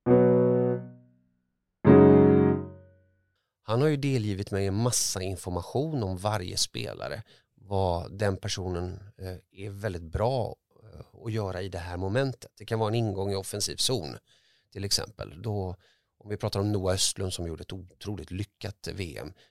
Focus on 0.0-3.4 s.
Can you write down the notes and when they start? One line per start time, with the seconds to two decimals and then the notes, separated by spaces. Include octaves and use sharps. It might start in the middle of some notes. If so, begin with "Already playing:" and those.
0.06 B2 F#3 B3
1.85 F#2 C#3 G#3 D#4 F#4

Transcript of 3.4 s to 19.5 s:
han har ju delgivit mig en massa information om varje spelare. Vad den personen eh, är väldigt bra att göra i det här momentet. Det kan vara en ingång i offensiv zon till exempel. Då, om vi pratar om Noah Östlund som gjorde ett otroligt lyckat VM.